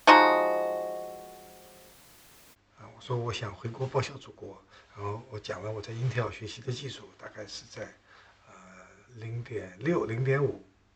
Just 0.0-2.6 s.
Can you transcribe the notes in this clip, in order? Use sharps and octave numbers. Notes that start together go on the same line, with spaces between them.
F3 G#3 D#4 F#4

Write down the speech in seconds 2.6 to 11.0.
啊，我说我想回国报效祖国，然后我讲了我在英特尔学习的技术，大概是在呃零点六、零点五